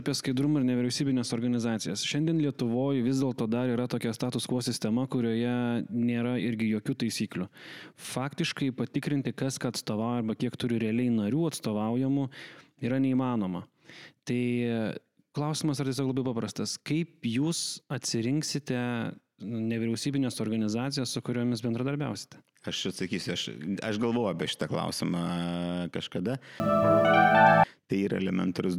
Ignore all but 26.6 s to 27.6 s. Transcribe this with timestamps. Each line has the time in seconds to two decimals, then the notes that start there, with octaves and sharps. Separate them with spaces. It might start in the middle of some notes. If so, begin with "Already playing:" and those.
Already playing: A2 E3 G#3 D5 E5
26.82 A2 E3 G#3
27.05 F#5
27.13 G5
27.35 A5
27.46 G#5